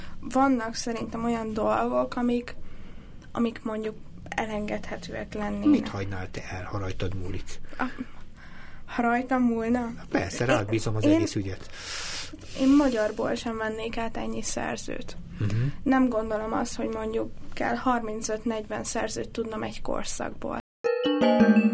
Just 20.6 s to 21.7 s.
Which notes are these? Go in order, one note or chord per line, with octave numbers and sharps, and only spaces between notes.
A#4 B4
D4 B4 F#7
A#3 C5 D#5 G#5
G#3 A3 A#4 G6
E7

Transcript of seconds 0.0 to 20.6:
vannak szerintem olyan dolgok, amik, amik mondjuk elengedhetőek lennének. Mit hagynál te el, ha rajtad múlik? A, ha rajtam múlna? Persze, rád bízom az én, egész ügyet. Én magyarból sem vennék át ennyi szerzőt. Uh-huh. Nem gondolom azt, hogy mondjuk kell 35-40 szerzőt tudnom egy korszakból.